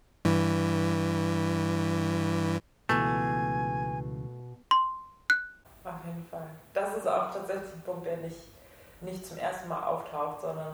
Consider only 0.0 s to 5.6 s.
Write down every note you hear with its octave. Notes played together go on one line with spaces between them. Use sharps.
G2 E3
C#2 B2 E3 A3 G#5 A5
C6
F#6